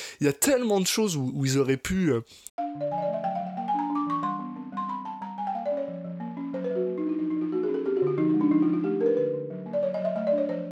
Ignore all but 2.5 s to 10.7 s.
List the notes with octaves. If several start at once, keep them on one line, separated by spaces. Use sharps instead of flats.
D4 F5
D3
D5
F3 G#5
D#5
D5
A3
E5
F#3 G5
F5
F#3
F#5
A#3 G5
G#5
D4 A#5
D4
D6
E3 C#6
G3 C6
B3
C4
G3 C6
C4 B5
G3 A5
G3 A#5
G3 G#5
G5
A#3 F5
D5
C#4
C#5
F3
F3
A#3
C#4
F#3 C5
B4
F#3 F#4
A#3
D#4
D4
E4
F3 D#4
D#4
F3
F4
A#3 F#4
G#4
C#4
A4
C4 G4
F#4
D3
F4
F3 D#4
G#3 D#4
D4
F3 D#4
F4
F3
F4
A3 G4
D4 A#4
B4
D3 B4
D3
F#3
A#3
D5
F#3 C#5
D#5
F#3
E5
A3 D#5
D5
D4
C#5
F3 C5